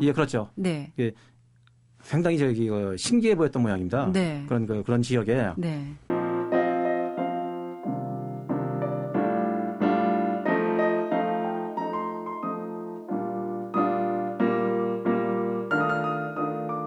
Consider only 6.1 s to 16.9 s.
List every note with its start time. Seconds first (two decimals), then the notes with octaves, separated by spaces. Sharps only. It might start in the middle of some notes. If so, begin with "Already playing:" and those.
Already playing: A#2 F3 C4 D#4
6.52 F3 C4 F4 D#5
6.85 D#5
7.17 F3 C4 F4 F5
7.83 C3 D#3 G3 D4 F4
8.49 C3 D#3 G3 D4 F4
8.82 D5
9.14 A2 G3 D4 F4
9.80 A2 G3 D4 F4
10.45 F3 A3 D#4 D#5
10.79 D#5
11.11 F3 A3 D#4 F5
11.45 G5
11.77 F3 A3 D#4 A#5
11.93 C6
12.26 C6
12.43 F3 A3 D#4 D#6
13.08 A#2 G3 D4 F4
13.74 A#2 G3 D4 F4 D#6
14.40 A#2 G3 A#3
15.05 A#2 G3 A#3
15.71 D#3 A3 D4 F4 F6
15.80 D#6
15.89 F6
16.04 D#6
16.36 D#3 A3 D4 F4 D#6
16.69 D6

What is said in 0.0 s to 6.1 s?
예, 그렇죠. 네. 예, 상당히 저기 어, 신기해 보였던 모양입니다. 네. 그런 그 그런 지역에 네.